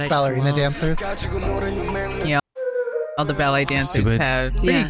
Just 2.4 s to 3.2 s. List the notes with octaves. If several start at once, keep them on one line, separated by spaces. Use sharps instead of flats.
C5
B4
B4
A#4
D#5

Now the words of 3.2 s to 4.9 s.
all the ballet dancers bad. have pretty Yeah.